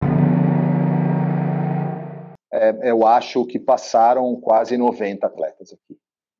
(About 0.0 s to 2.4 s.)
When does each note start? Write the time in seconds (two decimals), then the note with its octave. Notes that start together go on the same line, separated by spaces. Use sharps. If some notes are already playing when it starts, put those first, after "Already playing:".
0.02 D3 F3 B3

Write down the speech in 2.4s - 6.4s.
É, eu acho que passaram quase 90 atletas aqui.